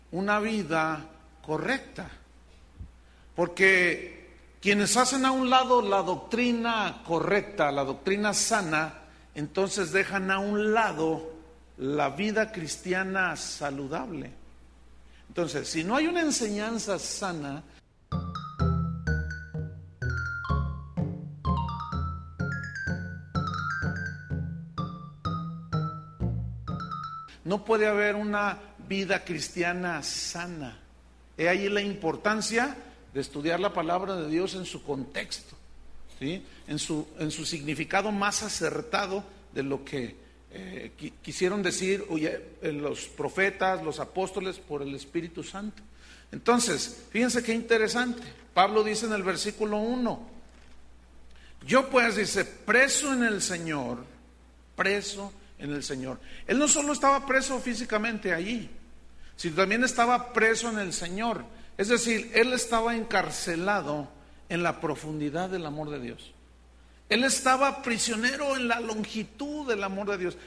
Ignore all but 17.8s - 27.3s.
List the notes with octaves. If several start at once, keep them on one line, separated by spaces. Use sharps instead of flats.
F2 D3 F3 D6
D#6
E2 C3 E3 E6
D#2 D#3 F#6
F#6
F#2 D#3
E2 B2 F#6
F6
F#6
F6
C6
D2 C#3 F3 C#6
G2 D3 F3
D#2 C#3 F3 C6
A#5
D6
D#6
E2 C#3 F3 E6
F#2 C#3 F3 F6
G#6
G#6
G6
F#2 D3 F3 F#6
F#2 D3 F3 E6
D#6
E6
F6
G6
F#2 D3 F3 F#6
G6
F#6
F2 C#3 E3
G2 D3 F3 D6
G2 E3 D#6
G#2 D#3 E6
C2 A#2 F3
G2 D3 F3 D#6
E6
D#6
E6